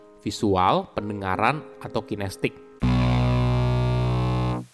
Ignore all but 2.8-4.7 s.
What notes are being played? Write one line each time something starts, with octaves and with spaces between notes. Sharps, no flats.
B1 B2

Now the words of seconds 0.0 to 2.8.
visual, pendengaran, atau kinestik.